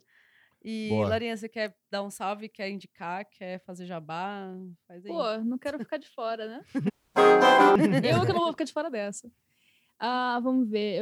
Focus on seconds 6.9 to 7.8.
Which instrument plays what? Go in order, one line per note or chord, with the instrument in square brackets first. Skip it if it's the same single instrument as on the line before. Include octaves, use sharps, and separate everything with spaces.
[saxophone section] D#3 G#4 [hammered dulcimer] F#3 C4 D#4
[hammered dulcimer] B3 G4 [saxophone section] D4 E4 C5
[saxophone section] F3 D4 [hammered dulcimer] G3 B5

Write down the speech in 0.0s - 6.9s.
e, Boa. Larinha, você quer dar um salve, quer indicar, quer fazer jabá? Faz aí. Pô, não quero ficar de fora, né?